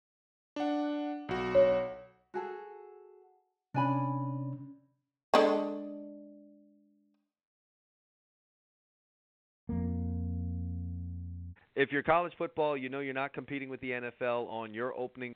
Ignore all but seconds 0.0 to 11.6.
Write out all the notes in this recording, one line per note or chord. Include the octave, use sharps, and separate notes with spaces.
D4 F#5
B1 F#4
C#5
F#4 G#4 A4
C3 C#4 D4 G#5 B5
G#3 D4 A4
F2 A#3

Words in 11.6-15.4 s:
if you're college football, you know you're not competing with the NFL on your opening